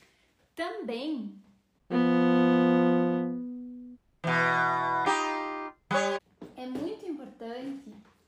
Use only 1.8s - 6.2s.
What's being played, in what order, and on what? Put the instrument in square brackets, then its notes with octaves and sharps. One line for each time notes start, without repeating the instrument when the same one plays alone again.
[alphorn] F3 [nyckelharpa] B3
[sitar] B2 E3
D#4 F4 G4
G3 C#5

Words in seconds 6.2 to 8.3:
é muito importante